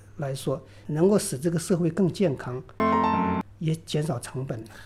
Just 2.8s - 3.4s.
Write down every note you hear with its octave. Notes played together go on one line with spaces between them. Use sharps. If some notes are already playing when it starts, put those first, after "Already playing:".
Already playing: F2 A3 C6
A3 A#5
A5
F#2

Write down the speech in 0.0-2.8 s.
来说，能够使这个社会更健康，